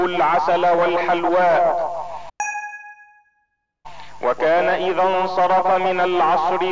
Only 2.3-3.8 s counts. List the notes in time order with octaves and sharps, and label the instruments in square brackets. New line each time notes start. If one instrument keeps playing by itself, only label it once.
[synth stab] G#5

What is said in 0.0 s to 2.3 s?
العسل والحلواء